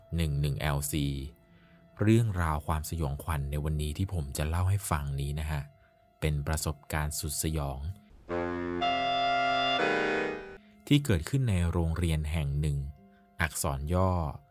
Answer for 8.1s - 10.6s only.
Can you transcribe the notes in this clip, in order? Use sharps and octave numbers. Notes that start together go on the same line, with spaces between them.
F2
C3 D5 E5 F5
D#3 G3 A3 B3 G#4 B4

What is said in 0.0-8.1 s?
11 LC เรื่องราวความสยองขวัญในวันนี้ที่ผมจะเล่าให้ฟังนี้นะฮะเป็นประสบการณ์สุดสยอง